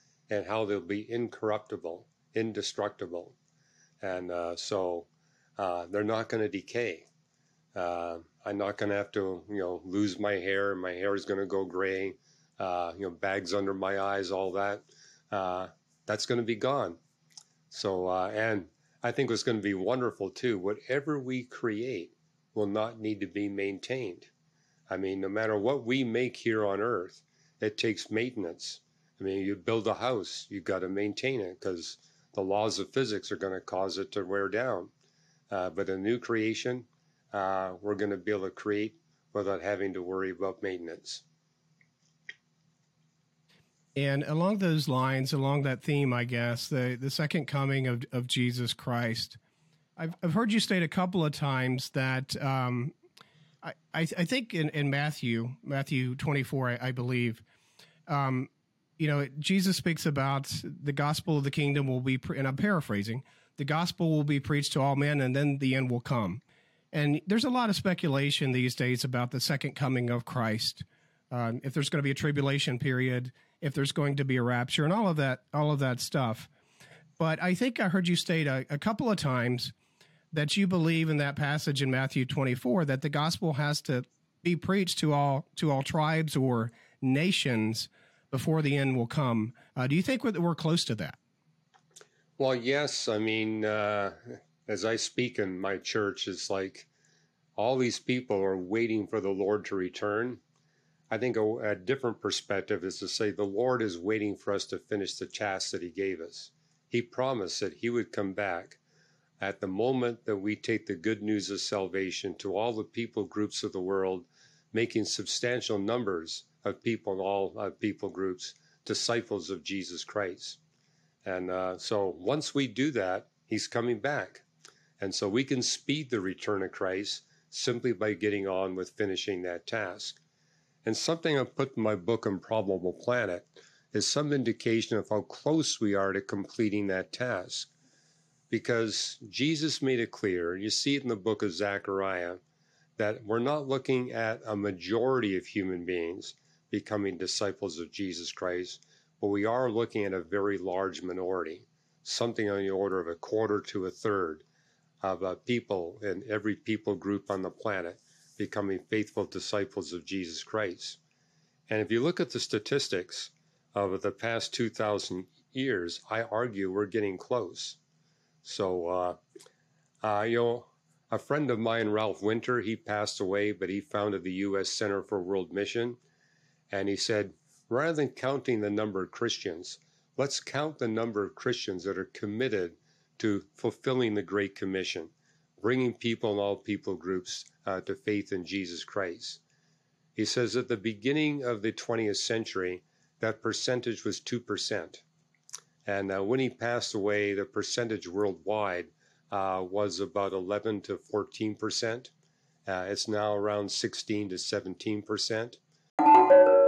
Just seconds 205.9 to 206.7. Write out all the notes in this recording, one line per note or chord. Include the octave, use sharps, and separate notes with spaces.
D#4 F#5
A5
F#4 F#5
C#5
A#4